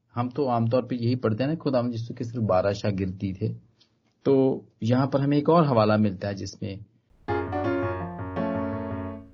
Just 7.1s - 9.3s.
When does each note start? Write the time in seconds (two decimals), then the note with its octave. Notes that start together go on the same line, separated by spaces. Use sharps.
7.28 F#2 F4 G#4
7.47 F#2
7.52 D4 F#4
7.64 F#2 C#4 F4
7.82 F#2
8.00 F3
8.18 F#2
8.36 F3 A3 C#4
8.54 F#2
8.72 F#2
8.91 F#2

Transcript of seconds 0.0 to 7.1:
हम तो आमतौर पर यही पढ़ते हैं ना खुदावंद जिसको के सिर्फ़ बारह शागिर्दी थे। तो यहाँ पर हमें एक और हवाला मिलता है जिसमें